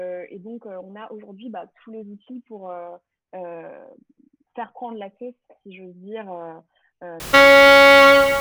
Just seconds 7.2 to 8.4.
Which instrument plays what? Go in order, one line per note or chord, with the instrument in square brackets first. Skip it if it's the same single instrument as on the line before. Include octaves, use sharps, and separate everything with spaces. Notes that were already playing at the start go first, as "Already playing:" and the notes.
[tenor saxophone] C#4